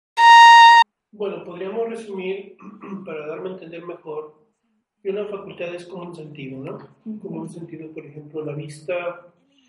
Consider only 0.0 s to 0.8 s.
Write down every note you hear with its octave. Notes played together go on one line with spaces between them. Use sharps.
A#5